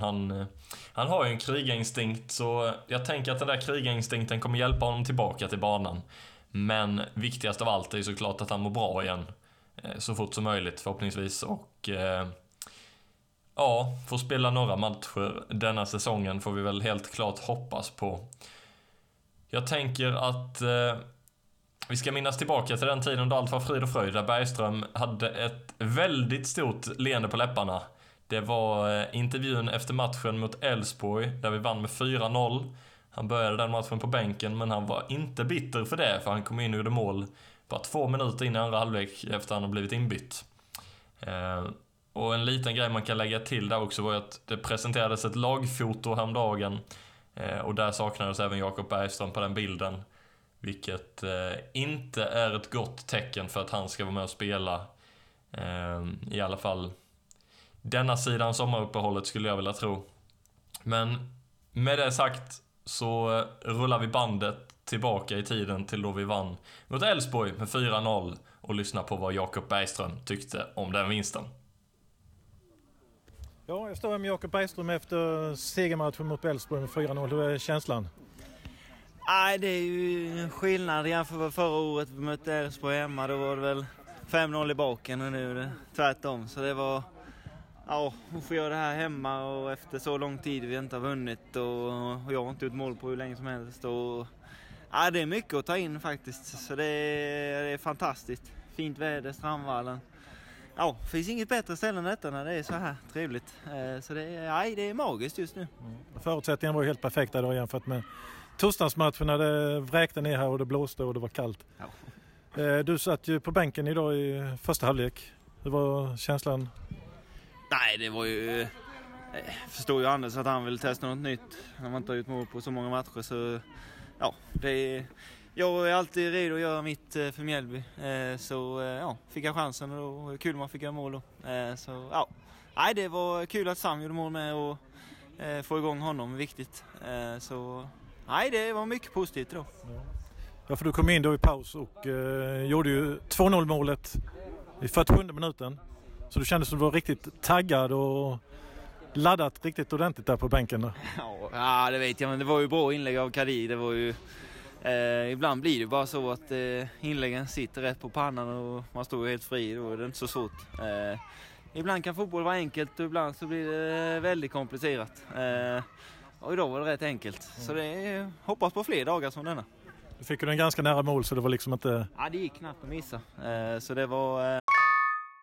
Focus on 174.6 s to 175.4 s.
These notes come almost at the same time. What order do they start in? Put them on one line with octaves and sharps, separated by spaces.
C#6 C#7 A6 D#6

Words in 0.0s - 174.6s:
Han, han har ju en krigarinstinkt, så jag tänker att den där krigarinstinkten kommer hjälpa honom tillbaka till banan. Men viktigast av allt är ju såklart att han mår bra igen. Eh, så fort som möjligt förhoppningsvis och eh, ja, får spela några matcher denna säsongen får vi väl helt klart hoppas på. Jag tänker att eh, vi ska minnas tillbaka till den tiden då allt var frid och fröjd, där Bergström hade ett väldigt stort leende på läpparna. Det var eh, intervjun efter matchen mot Elfsborg, där vi vann med 4-0. Han började den matchen på bänken, men han var inte bitter för det, för han kom in och gjorde mål bara två minuter in i andra halvlek efter att han har blivit inbytt. Eh, och en liten grej man kan lägga till där också var ju att det presenterades ett lagfoto häromdagen eh, och där saknades även Jakob Bergström på den bilden. Vilket eh, inte är ett gott tecken för att han ska vara med och spela. Eh, I alla fall denna sidan sommaruppehållet skulle jag vilja tro. Men med det sagt så rullar vi bandet tillbaka i tiden till då vi vann mot Elfsborg med 4-0 och lyssnar på vad Jakob Bergström tyckte om den vinsten. Ja, jag står här med Jakob Bergström efter segermatchen mot Elfsborg med 4-0. Hur är känslan? Nej, det är ju en skillnad jämfört med förra året. Vi mötte Elfsborg hemma. Då var det väl 5-0 i baken och nu är det tvärtom. Så det var... Ja, att få göra det här hemma och efter så lång tid vi inte har vunnit och, och jag har inte gjort mål på hur länge som helst. Och, ja, det är mycket att ta in faktiskt. Så det är, det är fantastiskt. Fint väder, Strandvallen ja, finns inget bättre ställe än detta när det är så här trevligt. Eh, så det är, nej, det är magiskt just nu. Mm. Förutsättningarna var ju helt perfekta då jämfört med torsdagsmatchen när det vräkte ner här och det blåste och det var kallt. Ja. Eh, du satt ju på bänken idag i första halvlek. Hur var känslan? Nej, det var ju... Jag eh, förstår ju Anders att han vill testa något nytt. Han har inte gjort mål på så många matcher så... Ja, det är jag är alltid redo att göra mitt eh, för Mjällby. Eh, så eh, ja, fick jag chansen och då var det kul man fick göra mål då. Så ja, Nej, det var kul att Sam gjorde mål med och få igång honom, viktigt. Så nej, det var mycket positivt då. Ja, för du kom in då i paus och gjorde ju 2-0 målet i 47 minuten. Så du kände att du var riktigt taggad och laddat riktigt ordentligt där på bänken? Då. Ja, det vet jag, men det var ju bra inlägg av Kadir. Det var ju Eh, ibland blir det bara så att eh, inläggen sitter rätt på pannan och man står helt fri. Då är det inte så svårt. Eh, ibland kan fotboll vara enkelt och ibland så blir det väldigt komplicerat. Eh, och idag var det rätt enkelt. Så det är, hoppas på fler dagar som denna. Du fick den ganska nära mål så det var liksom inte... Ja, det gick knappt att missa. Eh, så det var...